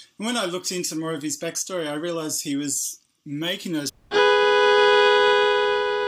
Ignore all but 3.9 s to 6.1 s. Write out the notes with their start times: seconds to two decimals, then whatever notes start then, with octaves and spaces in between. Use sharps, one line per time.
4.12 G#4 B4